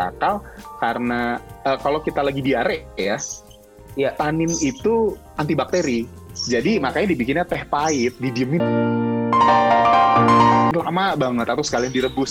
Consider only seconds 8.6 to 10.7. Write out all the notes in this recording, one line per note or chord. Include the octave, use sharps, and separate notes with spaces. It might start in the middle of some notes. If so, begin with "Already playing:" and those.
Already playing: A#2 A#3 D4 A#4 D5
C6
A#5
D5 G5
F5 A#5
D6
G5 C6
A#2 A#3 D4 D6
C6
A#5
G5 C6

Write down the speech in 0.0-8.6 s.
akal karena eh, kalau kita lagi diare ya, Iya. tanin itu antibakteri. Jadi makanya dibikinnya teh pahit, didiemin